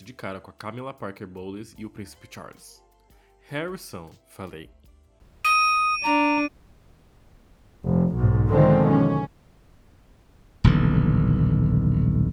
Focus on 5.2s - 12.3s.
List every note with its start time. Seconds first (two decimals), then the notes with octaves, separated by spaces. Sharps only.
5.45 D#6 D#7
6.04 D4 A#5
7.85 F1
8.15 B1 G#2
8.48 B2 D3 D#3 F3 G#3 C4
8.90 C#4
10.64 D#1 B1 D3 E3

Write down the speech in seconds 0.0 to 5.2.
de cara com a Camila Parker Bowles e o Príncipe Charles. Harrison, falei.